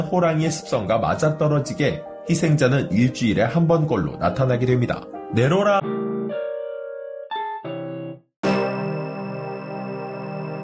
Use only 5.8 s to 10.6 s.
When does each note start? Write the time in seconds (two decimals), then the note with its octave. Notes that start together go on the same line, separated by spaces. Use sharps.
5.81 C#3 E3 G3 A3 G4 A#4
6.29 A#4 C#5 D5
7.31 G#4 A5
7.64 C3 E3 C#5
8.43 C3 D#3 G3 E7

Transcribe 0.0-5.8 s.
호랑이의 습성과 맞아떨어지게 희생자는 일주일에 한 번꼴로 나타나게 됩니다. 네로라